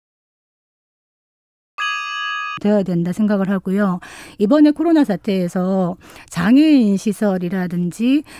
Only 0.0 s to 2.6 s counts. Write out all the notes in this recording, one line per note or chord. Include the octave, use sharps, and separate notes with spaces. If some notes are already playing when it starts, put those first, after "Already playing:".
D6 D#6 G#6 D#7 F#7